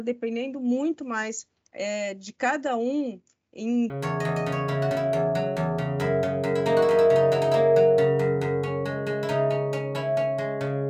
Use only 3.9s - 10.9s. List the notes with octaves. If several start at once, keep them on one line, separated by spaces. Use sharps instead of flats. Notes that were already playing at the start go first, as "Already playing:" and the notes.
Already playing: C#3
E2 C#5
E2 D#5
D#5
C#3
C#5
C#3 E4
F#4
C#3
E4
E2
F#3
E2
C#3
F#2 E4
C#3
F#2
E4
A#3 D#4
F#4
E4
F#2 D#4
E4
C#3
D#4
F#3 E4
D#4
A#3 E4
F#3
C#3
F#2
F#2
C#4
G#3
G#3
E4
C#3 D#4
C#4
C#4
C#4 E4
C#4
G#3
C#3